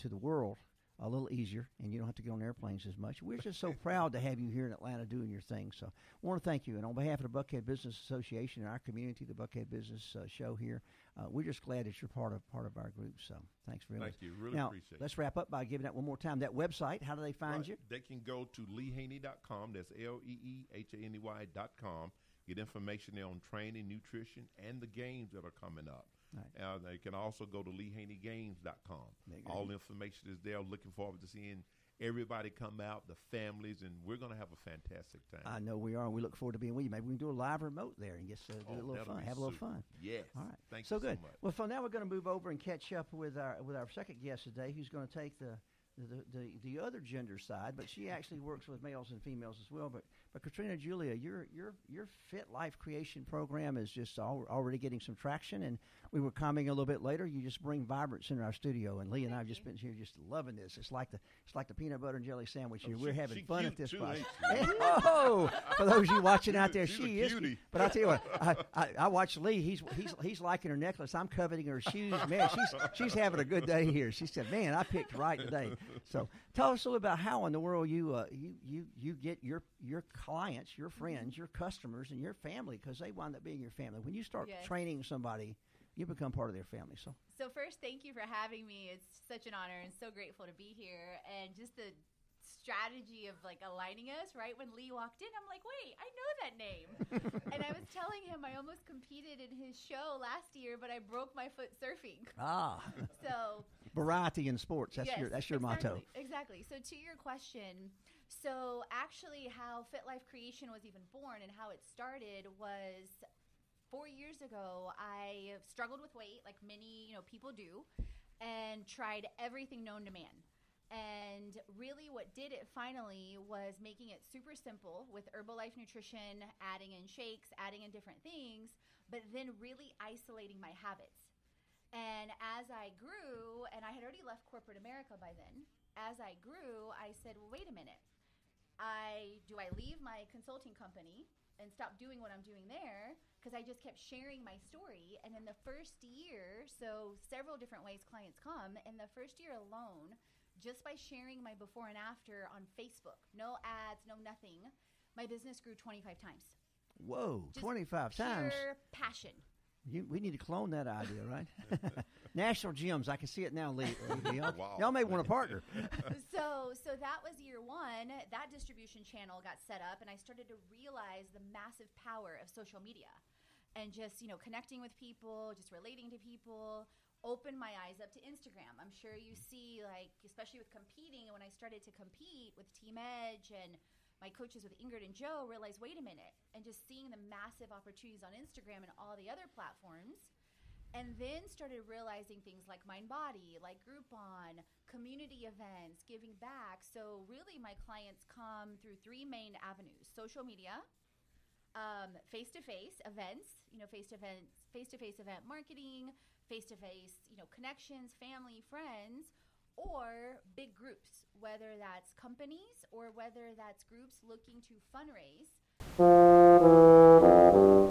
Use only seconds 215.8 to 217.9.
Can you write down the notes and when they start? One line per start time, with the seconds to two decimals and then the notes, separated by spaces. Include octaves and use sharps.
216.00 F3
216.61 E3
217.21 F2
217.52 G2